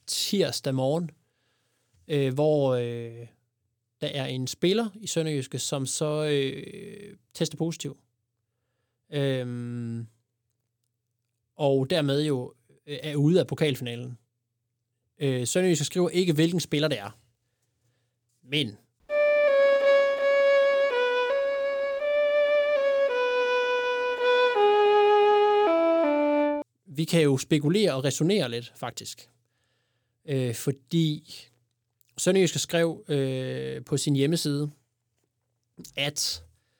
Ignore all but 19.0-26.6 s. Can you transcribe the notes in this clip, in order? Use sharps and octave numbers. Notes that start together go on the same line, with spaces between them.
D5
C#5
C#5
C#5
B4
C#5
D5
C#5
B4
B4
G#4
E4
D4